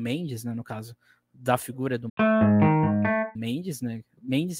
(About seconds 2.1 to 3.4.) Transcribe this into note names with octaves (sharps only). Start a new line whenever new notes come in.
A3
G#2
D#3
G#2
A3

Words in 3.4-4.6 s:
Mendes. Né? Mendes